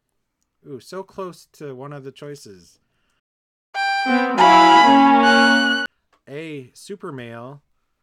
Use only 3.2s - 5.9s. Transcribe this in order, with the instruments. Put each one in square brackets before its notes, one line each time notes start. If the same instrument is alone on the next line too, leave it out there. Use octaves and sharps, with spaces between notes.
[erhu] G5
[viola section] B3 C4
[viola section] F#3 E4 F5 [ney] G#5 [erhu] B5
[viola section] A#3 C#4
[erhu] F#6